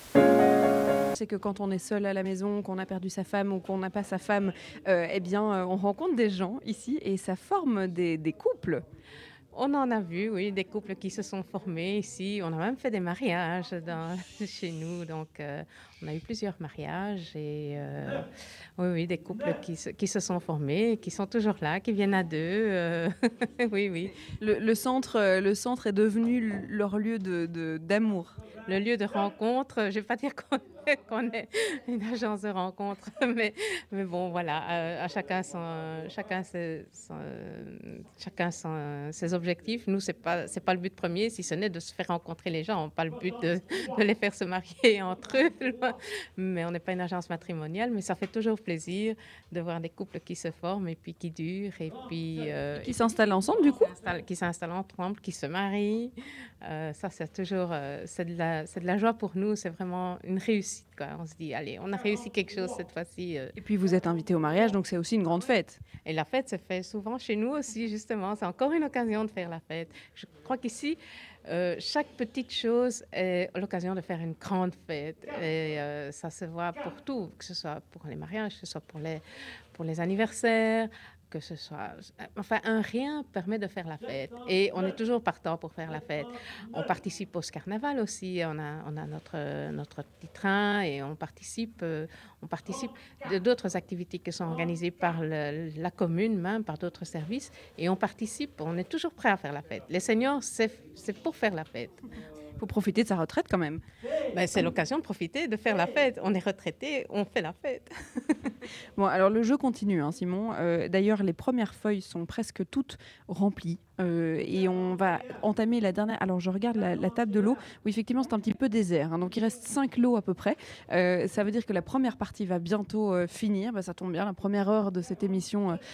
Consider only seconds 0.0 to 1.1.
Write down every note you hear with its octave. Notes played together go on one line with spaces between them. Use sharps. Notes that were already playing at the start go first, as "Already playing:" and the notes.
A#2 G#3 C#4 C#5 F5
D#5 F#5
C#5 F5
C#5 F5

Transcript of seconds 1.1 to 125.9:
c'est que quand on est seul à la maison, qu'on a perdu sa femme ou qu'on n'a pas sa femme, euh, eh bien euh, on rencontre des gens ici et ça forme des couples. On en a vu, oui, des couples qui se sont formés ici. On a même fait des mariages dans- chez nous. Donc, euh, on a eu plusieurs mariages et euh, oui, oui, des couples qui se, qui se sont formés, qui sont toujours là, qui viennent à deux. euh, oui, oui. Le, le centre, le centre est devenu leur lieu de- de- d'amour. Le lieu de rencontre, je ne vais pas dire qu'on qu'on est une agence de rencontre, mais, mais bon, voilà, à chacun, son, chacun, ses, son- chacun son- ses objectifs. Nous, ce n'est pas, pas le but premier, si ce n'est de se faire rencontrer les gens, pas le but de, de les faire se marier entre eux. Mais on n'est pas une agence matrimoniale, mais ça fait toujours plaisir de voir des couples qui se forment et puis qui durent, et puis... euh, Qui s'installent ensemble du coup? qui s'installent ensemble, qui se marient. Euh, ça, c'est toujours, euh, c'est de, la- c'est de la joie pour nous. C'est vraiment une réussite. Quoi. On se dit, allez, on a réussi quelque chose cette fois-ci. euh. Et puis vous êtes invité au mariage, donc c'est aussi une grande fête. Et la fête se fait souvent chez nous aussi, justement. C'est encore une occasion de faire la fête. Je crois qu'ici, euh, chaque petite chose est l'occasion de faire une grande fête. Et euh, ça se voit pour tout, que ce soit pour les mariages, que ce soit pour les, pour les anniversaires, que ce soit... Enfin, un rien permet de faire la fête. Et on est toujours partant pour faire la fête. On participe au carnaval aussi. On a, on a notre, notre petit train et on participe, euh, on participe de d'autres activités qui sont organisées par le- la commune, même par d'autres services. Et on participe, on est toujours prêt à faire la fête. Les seniors, c'est c'est pour faire la fête. Il faut profiter de sa retraite quand même. Ben, c'est l'occasion de profiter, de faire la fête. On est retraité, on fait la fête. Bon, alors le jeu continue, hein, Simon. Euh, D'ailleurs, les premières feuilles sont presque toutes remplies. Euh, et on va entamer la dernière. Alors, je regarde la, la table de l'eau. Oui, effectivement, c'est un petit peu désert. hein, donc, il reste 5 lots à peu près. Euh, ça veut dire que la première partie va bientôt euh, finir. Bah, ça tombe bien, la première heure de cette émission.